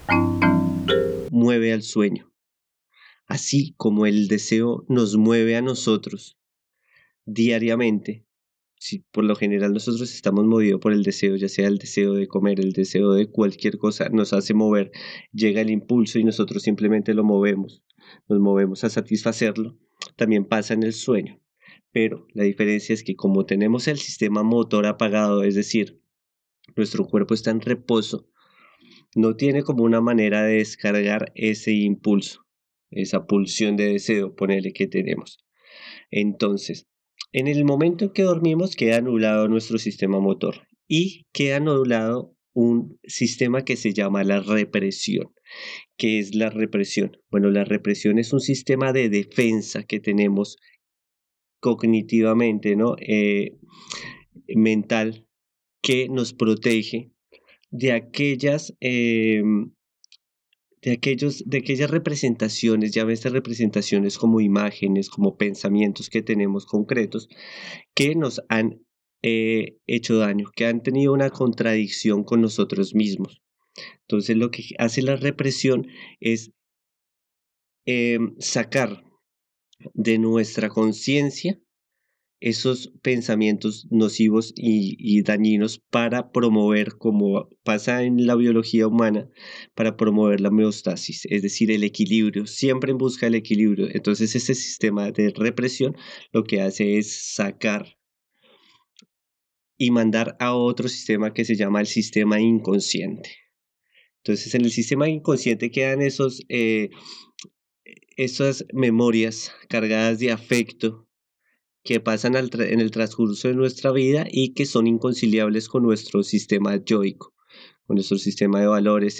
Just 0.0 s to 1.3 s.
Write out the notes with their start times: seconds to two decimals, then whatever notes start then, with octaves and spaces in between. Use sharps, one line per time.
0.09 G2 F3 C4 D4 E4
0.42 E3 F3 G3 C4 D4 E4
0.88 G4 G#4 A#4 C5